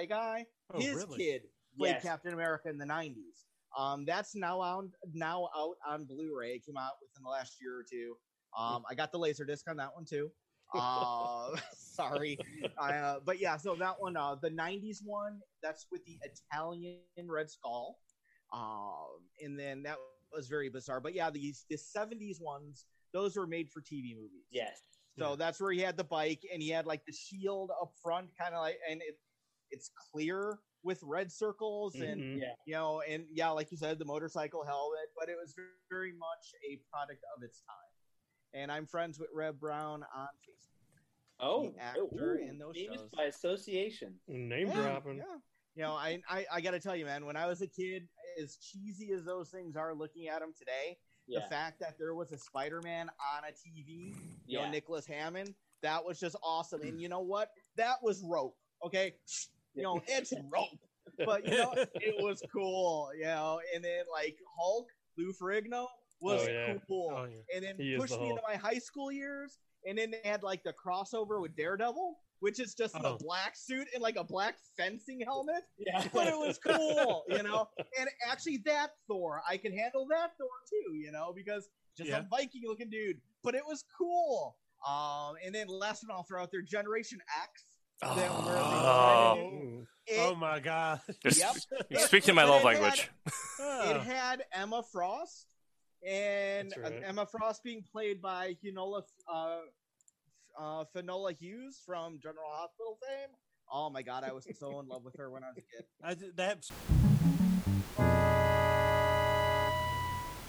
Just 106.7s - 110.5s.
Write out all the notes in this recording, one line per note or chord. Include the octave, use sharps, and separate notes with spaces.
F1 A#1 B2 D#3
A#2 D3 G3 G#3
E3 F3 C#4
F#3 A3
G2
F2 B2 D4 G#4 D#5 B5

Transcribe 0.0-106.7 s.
guy. Oh, His really? kid played Yes. Captain America in the '90s. Um, that's now out now out on Blu-ray. It came out within the last year or two. Um, I got the laser disc on that one too. Uh, sorry, I, uh, but yeah. So that one, uh, the '90s one, that's with the Italian Red Skull, um, and then that was very bizarre. But yeah, these the '70s ones, those were made for TV movies. Yes. So that's where he had the bike and he had like the shield up front, kind of like, and it it's clear with red circles and Mhm. Yeah. you know, and yeah, like you said, the motorcycle helmet, but it was very, very much a product of its time. And I'm friends with Reb Brown on Facebook. Oh, The actor ooh, in those famous shows. by association. Name yeah, dropping. Yeah. You know, I, I I got to tell you, man, when I was a kid, as cheesy as those things are, looking at them today, Yeah. the fact that there was a Spider-Man on a TV, you Yeah. know, Nicholas Hammond, that was just awesome. And you know what? That was rope. Okay, you know, it's rope, but you know, it was cool. You know, and then like Hulk, Lou Ferrigno was Oh, yeah. cool. Oh, yeah. And then He pushed the me into my high school years, and then they had like the crossover with Daredevil, which is just in Oh. a black suit and like a black fencing helmet Yeah. but it was cool, you know. And actually, that Thor, I can handle that Thor too, you know, because just Yeah. a Viking looking dude. But it was cool. Um, and then last one I'll throw out there, Generation X. That were the- Oh. It, Oh my god. Yep. you speak to my love it had- language. it had Emma Frost, and right. uh, Emma Frost being played by Finola, uh, uh, Finola Hughes from General Hospital fame. Oh my god, I was so in love with her when I was a kid. I, that's